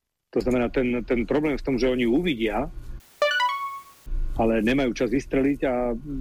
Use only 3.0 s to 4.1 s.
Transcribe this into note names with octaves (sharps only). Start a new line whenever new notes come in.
D5
F#6
B5
C#6